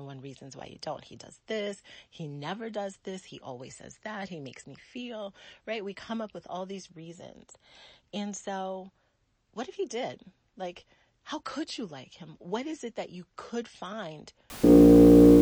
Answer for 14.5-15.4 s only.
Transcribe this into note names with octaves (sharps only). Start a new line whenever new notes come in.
A#1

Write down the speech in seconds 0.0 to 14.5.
and one reasons why you don't. He does this. He never does this. He always says that. He makes me feel, right? We come up with all these reasons. And so what if you did? Like, how could you like him? What is it that you could find